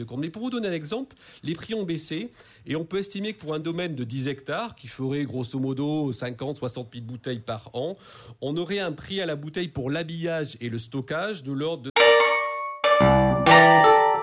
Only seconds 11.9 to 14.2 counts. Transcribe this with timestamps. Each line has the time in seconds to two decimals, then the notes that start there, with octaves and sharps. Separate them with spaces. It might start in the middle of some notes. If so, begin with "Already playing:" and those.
11.96 A#4 D5
12.20 C#6
12.84 D5
13.01 C2
13.46 E3 G4 D5 A#5
13.84 A4